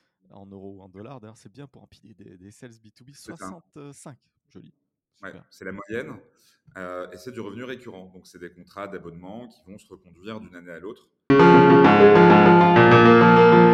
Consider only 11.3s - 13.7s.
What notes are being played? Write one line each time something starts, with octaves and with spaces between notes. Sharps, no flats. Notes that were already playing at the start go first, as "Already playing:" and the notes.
Already playing: C#3
F3
C#3
C#3
G#2
G#3
F3
G#2
F3
F4
A#2
A#2
A#3
F3
A#3
F3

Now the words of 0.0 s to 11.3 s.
en euros ou en dollars, d'ailleurs, c'est bien pour empiler des, sales B2B. 65, joli. Ouais, c'est la moyenne et c'est du revenu récurrent. Donc, c'est des contrats d'abonnement qui vont se reconduire d'une année à l'autre.